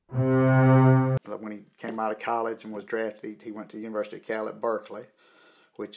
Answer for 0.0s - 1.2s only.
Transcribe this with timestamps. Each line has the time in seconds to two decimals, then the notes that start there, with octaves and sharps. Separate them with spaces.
0.15 C3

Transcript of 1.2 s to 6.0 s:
when he came out of college and was drafted, he, went to the University of Cal at Berkeley, which